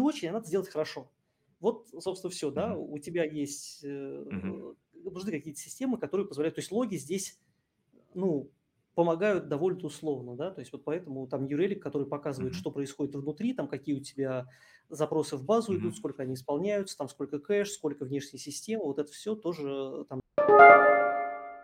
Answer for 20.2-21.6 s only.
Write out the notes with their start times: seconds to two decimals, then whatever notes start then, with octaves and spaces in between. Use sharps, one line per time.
20.38 D5
20.49 G#4
20.59 F5
20.70 D5